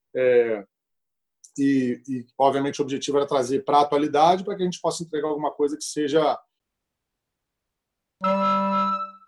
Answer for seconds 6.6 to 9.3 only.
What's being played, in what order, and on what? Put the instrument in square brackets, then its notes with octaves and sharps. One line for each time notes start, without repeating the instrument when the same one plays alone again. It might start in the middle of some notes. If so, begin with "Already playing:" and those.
[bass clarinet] G3 [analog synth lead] E6